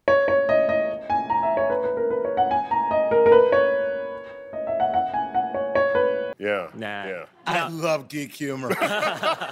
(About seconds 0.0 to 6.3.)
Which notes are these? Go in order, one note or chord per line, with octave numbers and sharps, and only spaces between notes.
C#5
C#5
D#5
D#5
G#5
A#5
E5
C#5
B4
B4
A#4
B4
C#5
F#5
G#5
A#5
D#5
A#4
A#4
B4
C#5
D#5
E5
F#5
F#5
G#5
F#5
C#5
C#5
B4